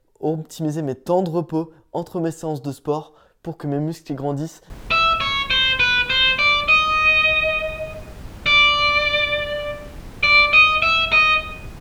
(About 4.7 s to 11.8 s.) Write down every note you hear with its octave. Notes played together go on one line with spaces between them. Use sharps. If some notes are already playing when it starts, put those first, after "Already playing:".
E5
C#5
C5
B4
C5
D5
D#5
D5
D5
D#5
E5
D#5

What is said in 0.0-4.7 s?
optimiser mes temps de repos entre mes séances de sport pour que mes muscles grandissent